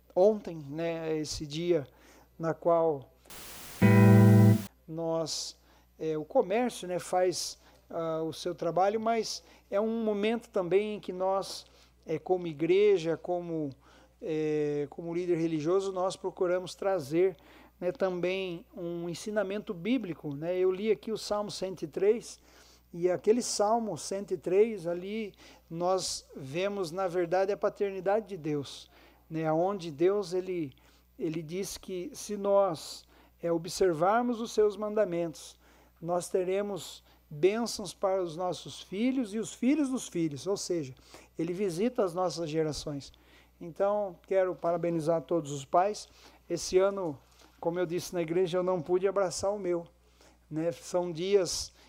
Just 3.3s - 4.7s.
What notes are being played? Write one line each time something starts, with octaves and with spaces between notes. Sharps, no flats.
A2 G3 B4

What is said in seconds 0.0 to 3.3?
ontem, né, esse dia na qual